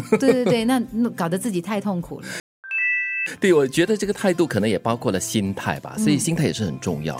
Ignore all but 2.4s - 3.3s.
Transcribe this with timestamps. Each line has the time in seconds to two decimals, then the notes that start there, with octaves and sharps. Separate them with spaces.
2.64 G6
2.71 E7
2.78 B6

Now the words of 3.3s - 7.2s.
对，我觉得这个态度可能也包括了心态吧，所以心态也是很重要的。